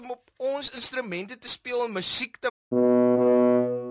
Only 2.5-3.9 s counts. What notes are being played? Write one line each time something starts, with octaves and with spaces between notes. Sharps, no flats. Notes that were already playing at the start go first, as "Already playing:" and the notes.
B2
B2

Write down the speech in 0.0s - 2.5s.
om op ons instrumente te speel en musiek te